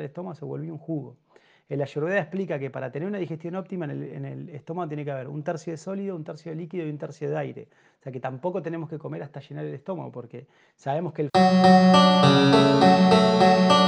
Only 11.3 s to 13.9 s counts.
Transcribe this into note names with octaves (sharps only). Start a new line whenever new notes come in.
F#3
F#3
D4
C#3
A3
F#3
A3
F#3
D4